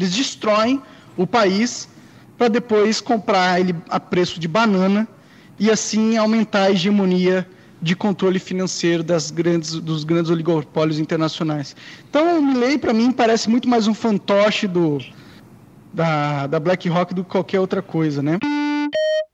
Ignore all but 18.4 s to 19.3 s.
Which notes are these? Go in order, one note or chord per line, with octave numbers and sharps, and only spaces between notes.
D4
D#5